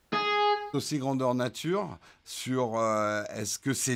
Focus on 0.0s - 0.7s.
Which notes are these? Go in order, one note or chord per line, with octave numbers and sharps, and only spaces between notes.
G#4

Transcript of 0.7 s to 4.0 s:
aussi grandeur nature sur euh, est-ce que c'est